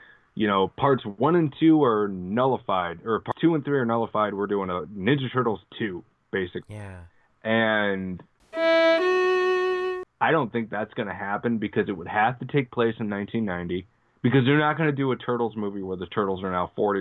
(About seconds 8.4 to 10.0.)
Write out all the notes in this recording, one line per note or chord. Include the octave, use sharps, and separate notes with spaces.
E4
F#4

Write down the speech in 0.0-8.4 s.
you know parts one and two are nullified or part two and three are nullified. We're doing a Ninja Turtles two basically Yeah. and